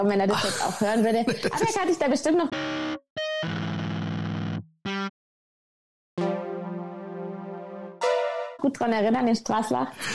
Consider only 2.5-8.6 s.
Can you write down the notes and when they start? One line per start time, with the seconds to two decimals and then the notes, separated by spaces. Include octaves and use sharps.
2.52 D#4 C#5
3.18 D#5
3.43 G#2 E3
4.86 G3
6.18 F3 G3
8.01 B4 D5 E5 F5 A#5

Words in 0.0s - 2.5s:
Und wenn er das jetzt auch hören würde, aber er kann sich da bestimmt noch